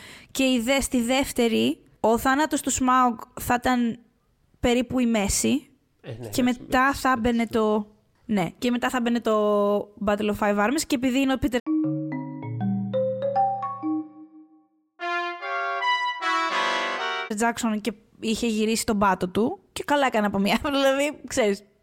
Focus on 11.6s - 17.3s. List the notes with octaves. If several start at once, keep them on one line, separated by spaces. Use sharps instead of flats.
D#4
D3
C4
A#2
G3
C5
C#5
G5
C#6
D#4
F4
G4 C#5 F5
B5
E4 F#4
F3 G3 B3 E4 C#5 C6
F#4 G4 A#4 E5 F#5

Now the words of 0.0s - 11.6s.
Και η δε, στη δεύτερη, ο θάνατος του Σμάουγκ θα ήταν περίπου η μέση. Ε, ναι, και εντάξει, μετά θα μπαινε το... Ναι, και μετά θα μπαινε το Battle of Five Armies και επειδή είναι ο Peter